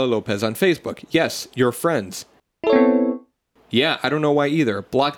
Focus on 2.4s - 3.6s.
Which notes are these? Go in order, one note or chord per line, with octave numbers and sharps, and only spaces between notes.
B3 C4 E4 A4 C#5